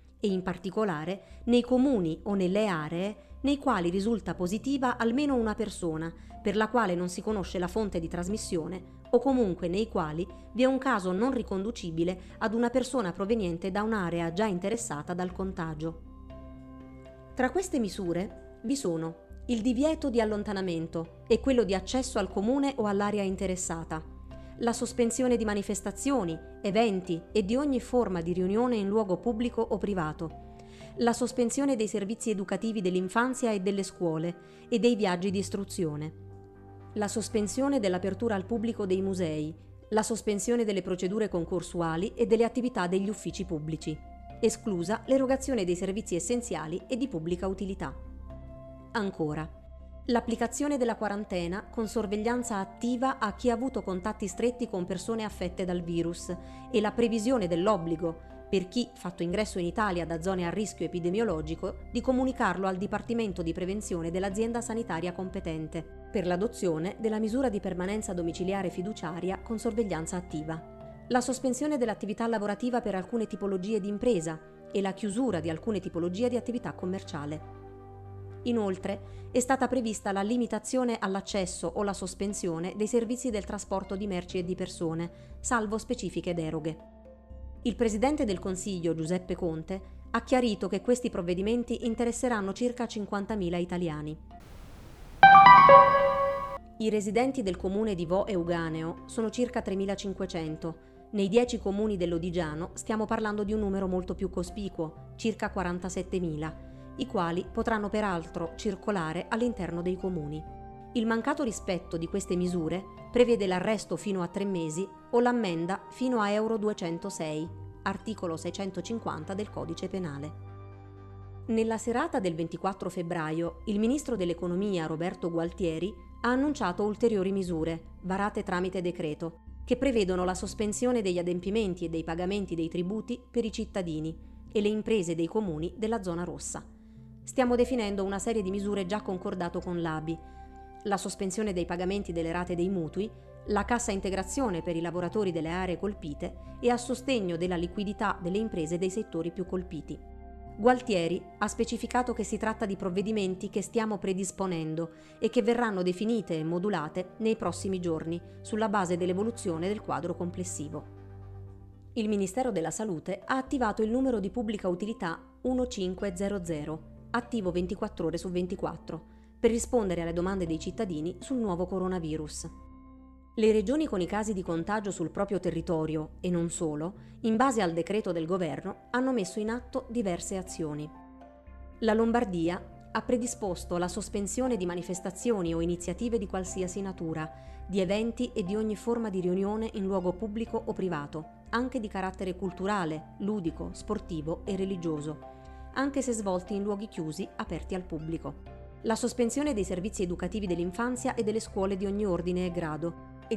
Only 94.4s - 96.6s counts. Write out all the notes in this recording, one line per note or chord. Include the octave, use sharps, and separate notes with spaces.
G5
D6
B5
C#6
C#5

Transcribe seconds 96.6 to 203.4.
I residenti del comune di Vo Euganeo sono circa 3.500. Nei 10 comuni dell'Odigiano stiamo parlando di un numero molto più cospicuo, circa 47.000, i quali potranno peraltro circolare all'interno dei comuni. Il mancato rispetto di queste misure prevede l'arresto fino a tre mesi o l'ammenda fino a Euro 206 articolo 650 del Codice Penale. Nella serata del 24 febbraio, il ministro dell'Economia Roberto Gualtieri ha annunciato ulteriori misure, varate tramite decreto, che prevedono la sospensione degli adempimenti e dei pagamenti dei tributi per i cittadini e le imprese dei comuni della zona rossa. Stiamo definendo una serie di misure già concordato con l'ABI, la sospensione dei pagamenti delle rate dei mutui la cassa integrazione per i lavoratori delle aree colpite e a sostegno della liquidità delle imprese dei settori più colpiti. Gualtieri ha specificato che si tratta di provvedimenti che stiamo predisponendo e che verranno definite e modulate nei prossimi giorni sulla base dell'evoluzione del quadro complessivo. Il Ministero della Salute ha attivato il numero di pubblica utilità 1500, attivo 24 ore su 24, per rispondere alle domande dei cittadini sul nuovo coronavirus. Le regioni con i casi di contagio sul proprio territorio, e non solo, in base al decreto del governo, hanno messo in atto diverse azioni. La Lombardia ha predisposto la sospensione di manifestazioni o iniziative di qualsiasi natura, di eventi e di ogni forma di riunione in luogo pubblico o privato, anche di carattere culturale, ludico, sportivo e religioso, anche se svolti in luoghi chiusi aperti al pubblico. La sospensione dei servizi educativi dell'infanzia e delle scuole di ogni ordine e grado e